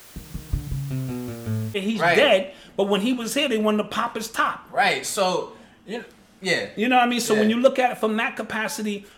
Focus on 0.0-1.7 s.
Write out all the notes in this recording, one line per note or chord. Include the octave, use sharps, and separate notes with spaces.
D#3
D#3
D3
C#3
C3
B2
A#2
A2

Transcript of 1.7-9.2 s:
he's Right. dead. But when he was here, they wanted to pop his top. right. So, you know, yeah, You know what I mean? So when you look at it from that capacity,